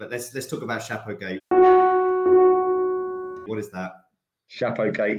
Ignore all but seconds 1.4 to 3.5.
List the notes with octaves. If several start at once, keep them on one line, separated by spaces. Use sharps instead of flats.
F#4
F#4